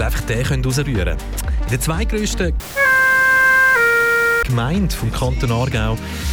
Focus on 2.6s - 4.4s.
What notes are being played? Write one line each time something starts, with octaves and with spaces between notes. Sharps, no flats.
C#5
C5
A#4